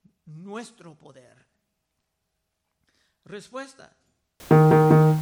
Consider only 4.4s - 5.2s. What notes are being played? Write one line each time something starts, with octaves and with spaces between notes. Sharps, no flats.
D#3
D#3
D#3